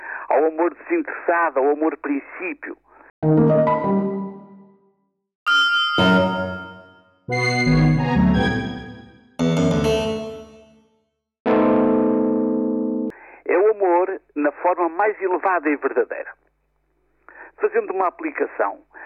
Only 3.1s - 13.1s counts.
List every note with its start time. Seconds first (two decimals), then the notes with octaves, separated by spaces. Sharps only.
3.23 D#3
3.37 A#3
3.50 D#5
3.67 B5
3.84 G3
5.47 D#6 F6
5.98 F#2
7.28 B2 B3 F#4 F#5 C7
7.66 G#1 D#3 B3 C#5
7.95 C3 B3 G#5 A#5
8.15 D2 F#3 A3
8.34 C2 A2 C3 B3 G5 G#6
9.40 E2
9.57 F#2
9.71 D2
9.84 A3
11.46 A3 B3 D#4 A4 C5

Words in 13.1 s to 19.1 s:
É o amor na forma mais elevada e verdadeira. Fazendo uma aplicação,